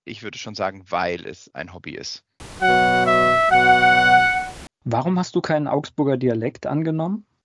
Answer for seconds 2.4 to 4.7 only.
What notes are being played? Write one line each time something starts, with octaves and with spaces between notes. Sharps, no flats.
B2 F#3 F#5
E5
B2 F#3 F#5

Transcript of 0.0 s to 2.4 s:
Ich würde schon sagen, weil es ein Hobby ist.